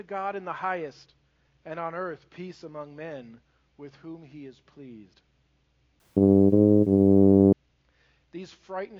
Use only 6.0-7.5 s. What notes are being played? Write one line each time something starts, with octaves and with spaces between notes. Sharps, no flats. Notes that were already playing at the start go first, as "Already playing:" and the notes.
G2
G#2
G2